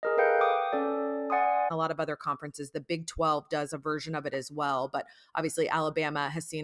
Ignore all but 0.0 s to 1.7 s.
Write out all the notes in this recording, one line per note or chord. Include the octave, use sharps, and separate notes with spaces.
G#4 A#4 D#5
A4 B4 F5 G5 G6 C#7
G5 D6 D#6
C#4 A4 D5
D5 F#5 G#5 C6 D#6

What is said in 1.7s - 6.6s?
a lot of other conferences. The Big 12 does a version of it as well, but obviously Alabama has seen